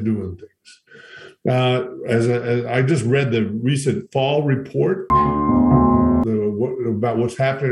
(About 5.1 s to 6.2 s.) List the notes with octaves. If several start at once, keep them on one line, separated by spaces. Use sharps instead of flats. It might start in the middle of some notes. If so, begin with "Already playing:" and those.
Already playing: D2 C6
D3
E1
D2
E1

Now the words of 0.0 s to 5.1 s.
doing things. Uh, as, a, as, I just read the recent fall report